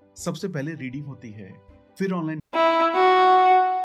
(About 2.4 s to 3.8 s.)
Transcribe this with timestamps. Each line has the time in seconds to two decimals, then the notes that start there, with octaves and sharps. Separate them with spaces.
2.54 E4
2.95 F#4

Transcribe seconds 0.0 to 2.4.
सबसे पहले रीडिंग होती है, फिर ऑनलाइन